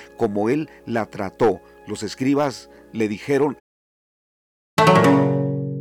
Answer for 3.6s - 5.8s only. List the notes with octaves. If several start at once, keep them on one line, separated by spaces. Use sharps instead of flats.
A3
F#3
A#2
C#3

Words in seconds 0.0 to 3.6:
como él la trató. Los escribas le dijeron